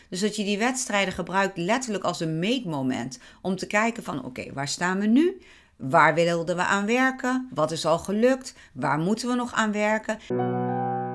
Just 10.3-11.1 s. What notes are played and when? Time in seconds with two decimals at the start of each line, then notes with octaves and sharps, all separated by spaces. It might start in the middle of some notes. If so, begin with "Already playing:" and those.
Already playing: B2 F#3 B3
10.39 F#5
10.68 G5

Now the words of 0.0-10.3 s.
Dus dat je die wedstrijden gebruikt letterlijk als een meetmoment. Om te kijken: van oké, waar staan we nu? Waar wilden we aan werken? Wat is al gelukt? Waar moeten we nog aan werken?